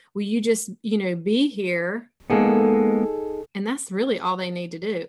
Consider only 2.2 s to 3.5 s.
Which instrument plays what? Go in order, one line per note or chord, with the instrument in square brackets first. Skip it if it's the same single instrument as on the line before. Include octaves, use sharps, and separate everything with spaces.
[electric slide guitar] G#3 A#3 B3 [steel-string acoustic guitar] D#4 G#4 A4